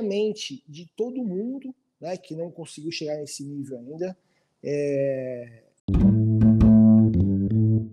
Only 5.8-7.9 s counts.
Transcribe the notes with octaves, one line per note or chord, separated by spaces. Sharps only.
G2
F3
A2 G3
A3
A3
F2
G2
A2